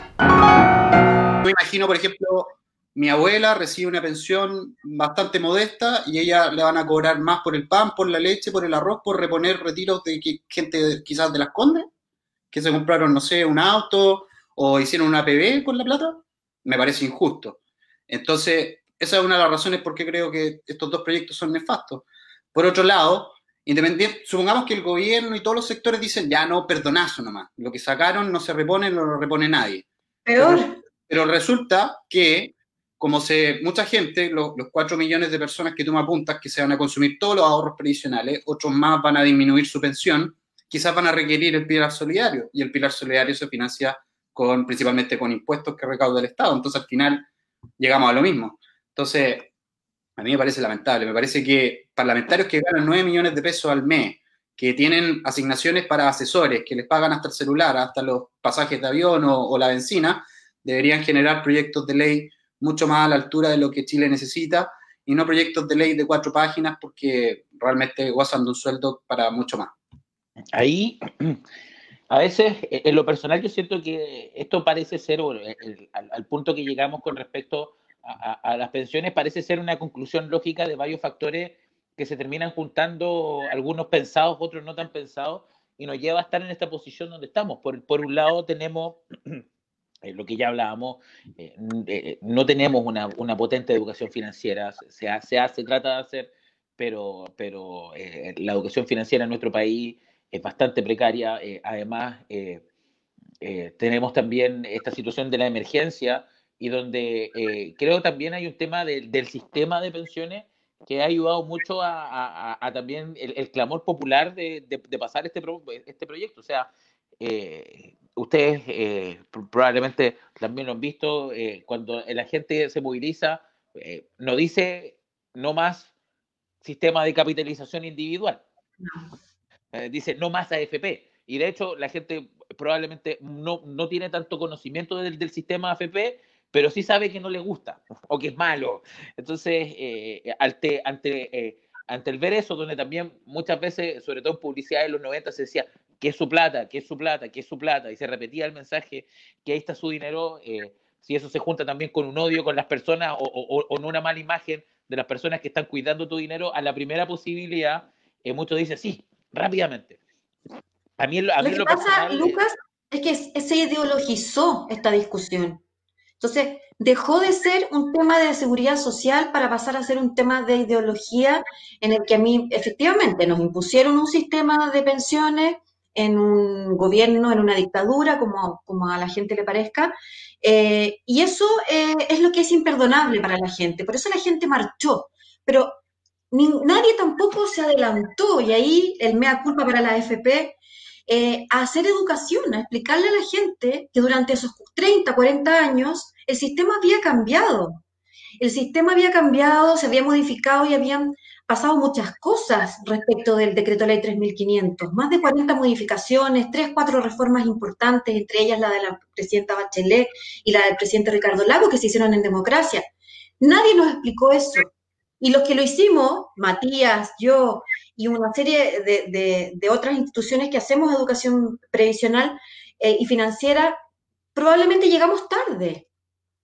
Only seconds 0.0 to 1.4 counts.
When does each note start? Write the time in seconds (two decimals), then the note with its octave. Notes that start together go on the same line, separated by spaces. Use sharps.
0.19 F1 D#2 C#3 F#3 F#6
0.29 C#6
0.38 G#5 D#6
0.48 F#5
0.56 B1 A#2 F#3
0.92 B1 B2 F#3 F5